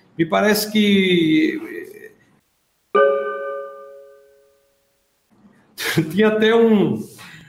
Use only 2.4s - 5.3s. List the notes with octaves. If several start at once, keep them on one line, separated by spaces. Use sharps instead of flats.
G#4 C5 C#5